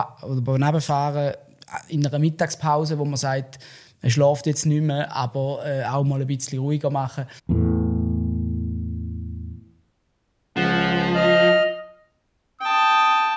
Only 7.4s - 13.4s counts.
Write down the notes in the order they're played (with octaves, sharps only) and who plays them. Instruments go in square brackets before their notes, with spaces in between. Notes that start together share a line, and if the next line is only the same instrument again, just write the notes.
[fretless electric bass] E2 A2
[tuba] C#2 [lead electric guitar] F3 [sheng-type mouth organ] F#5
[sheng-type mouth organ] D#5 F6
[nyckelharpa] G5 A5 [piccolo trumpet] D#6